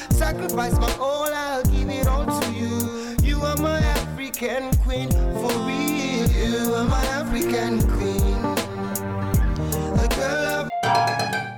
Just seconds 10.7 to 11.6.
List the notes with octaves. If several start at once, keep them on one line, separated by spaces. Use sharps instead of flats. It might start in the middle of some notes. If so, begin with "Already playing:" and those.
Already playing: F5
A#2 G3 A#3 G5
G#5
G#5
G#5
G5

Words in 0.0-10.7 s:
Sacrifice my all, I'll give it all to you. You are my African queen, for real. You are my African queen.